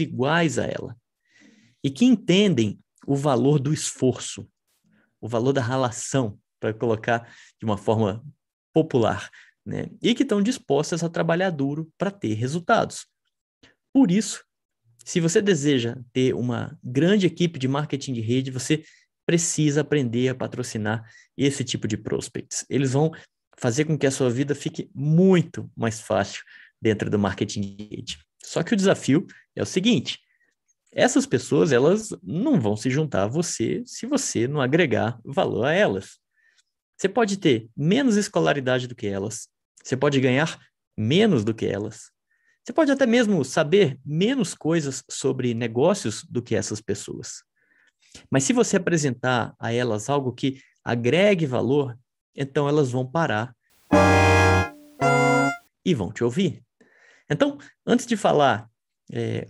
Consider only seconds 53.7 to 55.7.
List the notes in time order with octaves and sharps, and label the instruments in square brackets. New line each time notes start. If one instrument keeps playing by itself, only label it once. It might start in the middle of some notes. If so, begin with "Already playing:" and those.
[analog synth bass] F#2 [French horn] D#3 [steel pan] D4 [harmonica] F4 G4 G#5
[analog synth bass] C#3 [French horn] B3 [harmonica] F5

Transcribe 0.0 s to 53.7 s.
iguais a ela e que entendem o valor do esforço, o valor da relação, para colocar de uma forma popular, né? E que estão dispostas a trabalhar duro para ter resultados. Por isso, se você deseja ter uma grande equipe de marketing de rede, você precisa aprender a patrocinar esse tipo de prospects. Eles vão fazer com que a sua vida fique muito mais fácil dentro do marketing de rede. Só que o desafio é o seguinte: essas pessoas elas não vão se juntar a você se você não agregar valor a elas. Você pode ter menos escolaridade do que elas, você pode ganhar menos do que elas, você pode até mesmo saber menos coisas sobre negócios do que essas pessoas. Mas se você apresentar a elas algo que agregue valor, então elas vão parar